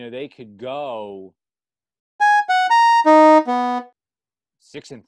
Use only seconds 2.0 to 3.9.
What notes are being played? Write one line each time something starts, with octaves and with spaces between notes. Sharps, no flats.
G#5
F#5
A#5
D#4
B3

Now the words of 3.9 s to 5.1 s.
six and